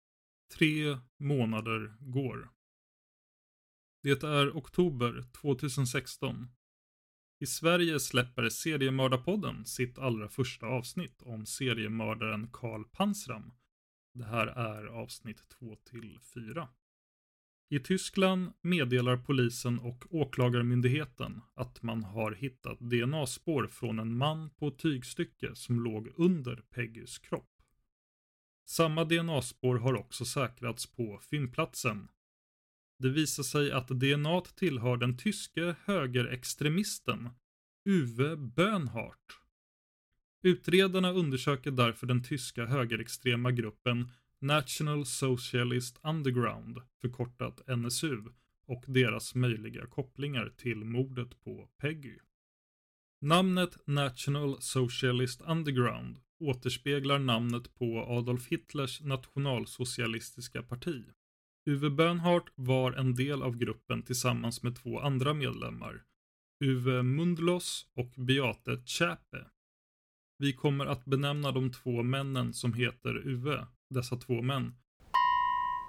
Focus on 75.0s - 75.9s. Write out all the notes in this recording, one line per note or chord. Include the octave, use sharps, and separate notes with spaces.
B5 C6 A#6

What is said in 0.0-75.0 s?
Tre månader går. Det är oktober 2016. I Sverige släpper Seriemördarpodden sitt allra första avsnitt om seriemördaren Karl Pansram. Det här är avsnitt 2 till 4. I Tyskland meddelar polisen och åklagarmyndigheten att man har hittat DNA-spår från en man på ett tygstycke som låg under Peggys kropp. Samma DNA-spår har också säkrats på fyndplatsen. Det visar sig att DNA tillhör den tyske högerextremisten Uwe Bönhardt. Utredarna undersöker därför den tyska högerextrema gruppen National Socialist Underground, förkortat NSU, och deras möjliga kopplingar till mordet på Peggy. Namnet National Socialist Underground återspeglar namnet på Adolf Hitlers nationalsocialistiska parti. Uwe Bönhardt var en del av gruppen tillsammans med två andra medlemmar, Uwe Mundlos och Beate Zschäpe. Vi kommer att benämna de två männen som heter Uwe, dessa två män,